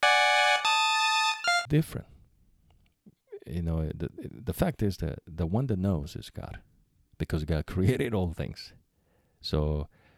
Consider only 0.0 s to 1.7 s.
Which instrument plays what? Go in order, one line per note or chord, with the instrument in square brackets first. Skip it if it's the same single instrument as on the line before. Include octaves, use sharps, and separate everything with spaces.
[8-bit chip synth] D5 F#5 G#5
A5 D#6 A6
F5 F6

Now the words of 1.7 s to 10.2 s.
different. You know, the, the fact is that the one that knows is God because God created all things. So